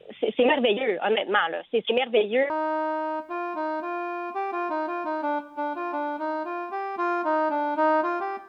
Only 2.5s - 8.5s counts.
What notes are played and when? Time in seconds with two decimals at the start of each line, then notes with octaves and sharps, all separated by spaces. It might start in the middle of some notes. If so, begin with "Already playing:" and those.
Already playing: D#4
3.30 F4
3.56 D#4
3.82 F4
4.35 G4
4.52 F4
4.70 D#4
4.88 F4
5.05 D#4
5.23 D4
5.57 D4
5.76 F4
5.92 D4
6.19 D#4
6.45 F4
6.72 G4
6.98 F4
7.25 D#4
7.50 D4
7.77 D#4
8.03 F4
8.20 G4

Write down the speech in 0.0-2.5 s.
c'est merveilleux, honnêtement. C'est merveilleux.